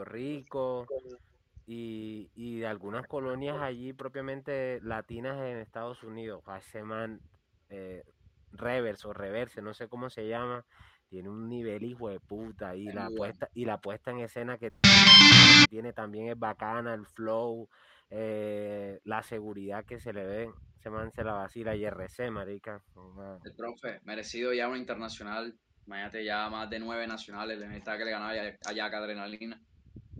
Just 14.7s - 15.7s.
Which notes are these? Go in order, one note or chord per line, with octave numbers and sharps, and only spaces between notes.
G3
C6
D4
B1
D4